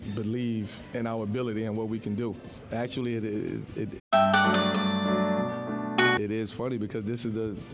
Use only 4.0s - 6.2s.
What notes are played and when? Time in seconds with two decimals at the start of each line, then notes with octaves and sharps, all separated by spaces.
4.13 G2 E5 G5
4.33 D5 F#5
4.44 F#3 A3 D4
4.54 D5
4.74 G2 D5
5.05 F#3 A3 D4
5.37 B2
5.67 A3 D4
5.98 B2 F#4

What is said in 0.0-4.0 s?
believe in our ability and what we can do. Actually, it, it,